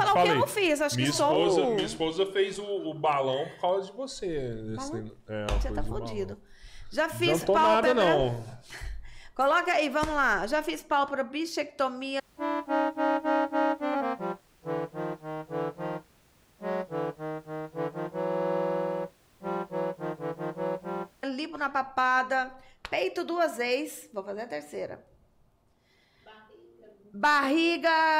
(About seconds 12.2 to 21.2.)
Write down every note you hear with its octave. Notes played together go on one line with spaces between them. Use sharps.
D4 E4
C#4 D#4
C#4 D#4
C#4 D#4
C#4 D#4
C4 D4
C#4
A#3 C4
F3 G3
D3 E3
D#3 F3
D#3
D3 E3
D#3 F3
F#3 G#3
D3 E3
D#3
D#3
D3 E3
D#3 F3
E3 F#3
F3 G3
E3 F#3
D#3 F3
D3 E3
D#3 F3
E3 F#3
F3 G3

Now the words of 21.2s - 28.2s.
lipo na papada, peito duas vezes. Vou fazer a terceira. Barriga,